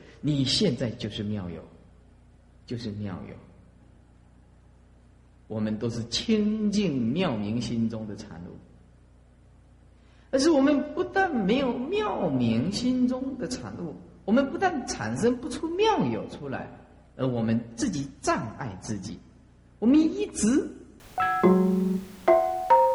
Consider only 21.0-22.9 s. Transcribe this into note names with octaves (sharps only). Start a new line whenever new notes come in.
F#5 E6 G#6
F#3 G#3 F4
F4 E5 F#5
C5 A#5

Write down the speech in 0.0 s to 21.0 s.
你现在就是妙有，就是妙有。我们都是清净妙明心中的产物，而是我们不但没有妙明心中的产物，我们不但产生不出妙有出来，而我们自己障碍自己，我们一直